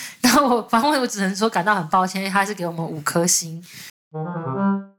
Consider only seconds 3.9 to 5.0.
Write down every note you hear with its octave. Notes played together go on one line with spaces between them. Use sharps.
D#3
F3
E3
C3
G3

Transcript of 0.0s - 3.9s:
然后我反正我只能说感到很抱歉，因为他是给我们五颗星，